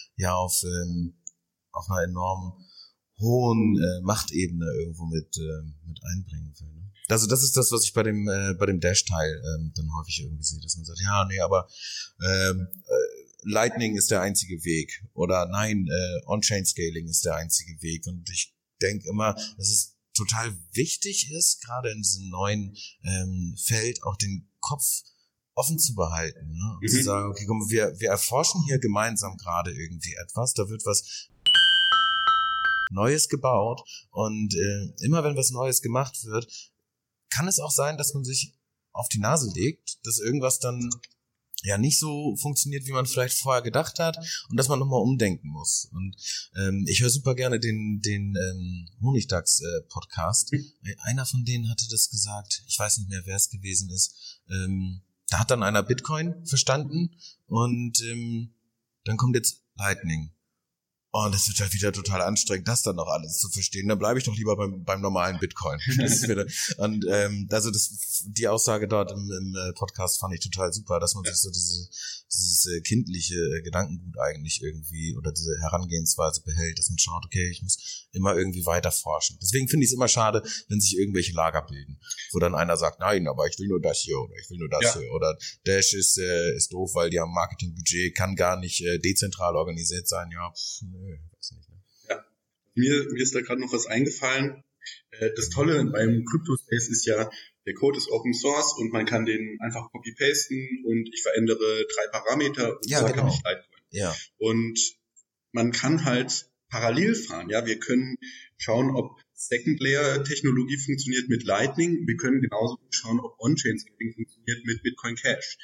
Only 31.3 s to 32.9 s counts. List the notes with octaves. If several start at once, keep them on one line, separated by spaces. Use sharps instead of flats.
F#7
G6 G7
E6
E6
G6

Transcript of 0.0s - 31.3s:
ja auf ähm, auf einer enormen hohen äh, Machtebene irgendwo mit äh, mit einbringen will. Ne? Also das ist das, was ich bei dem äh, bei dem Dash-Teil ähm, dann häufig irgendwie sehe, dass man sagt, ja, nee, aber ähm, äh, Lightning ist der einzige Weg oder nein, äh, On-Chain-Scaling ist der einzige Weg und ich denke immer, dass es total wichtig ist, gerade in diesem neuen ähm, Feld auch den Kopf offen zu behalten ne? und mhm. zu sagen, okay, komm, wir, wir erforschen hier gemeinsam gerade irgendwie etwas, da wird was